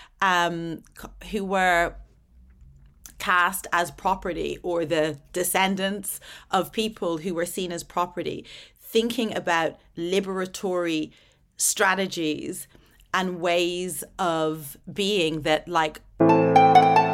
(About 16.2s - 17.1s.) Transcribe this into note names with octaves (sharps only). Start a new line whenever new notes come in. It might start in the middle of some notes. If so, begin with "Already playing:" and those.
Already playing: A2 E3 A3 C4
A5
G5
F#5
G5
A5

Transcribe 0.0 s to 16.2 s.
um, who were cast as property or the descendants of people who were seen as property, thinking about liberatory strategies and ways of being that like